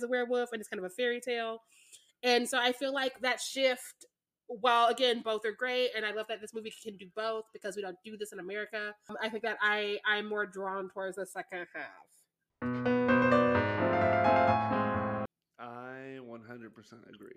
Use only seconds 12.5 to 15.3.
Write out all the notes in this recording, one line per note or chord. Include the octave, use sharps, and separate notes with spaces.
B2
B3
B2 C5
C5
B3 D5
G#2
F3 A3 C4
F5
G#2 E5
F5
F3 A3 C4 G#5
F5
A2 G#5
G#3 C4
A2